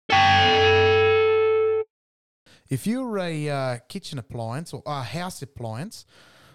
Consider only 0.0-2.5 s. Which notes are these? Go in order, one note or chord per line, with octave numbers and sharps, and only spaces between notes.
A4 G5